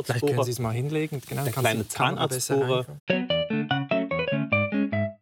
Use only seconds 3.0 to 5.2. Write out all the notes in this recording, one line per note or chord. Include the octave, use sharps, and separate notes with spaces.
F#3 B3 C#5
E2 D5
D3 A3
C#3 F#5
F#3 A3 C#4 E5
E2 C#5
B4
C#5
D3 A3 C#4
G#2 D5
G#3 C#4
G#2 E5